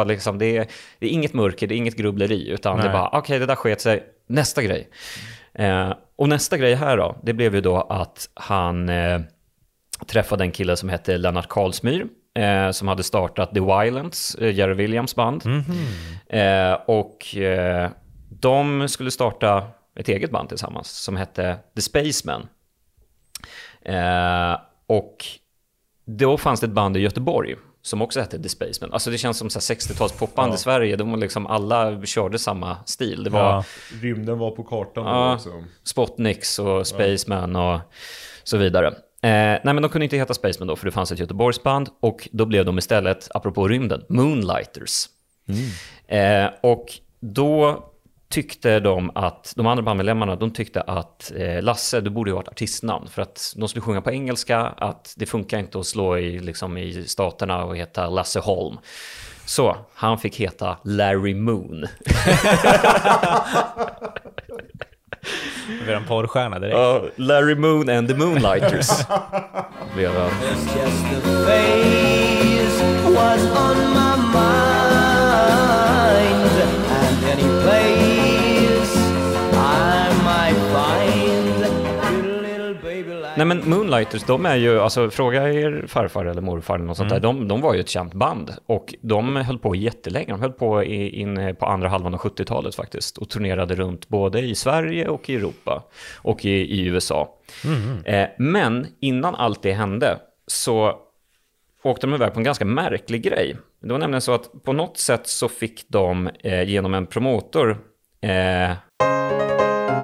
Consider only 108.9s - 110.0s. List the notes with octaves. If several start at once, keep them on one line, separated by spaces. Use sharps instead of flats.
C#3 C5 D#5
G#3 C#5
D#5
C#5
G#3 C5 D#5
C3 F5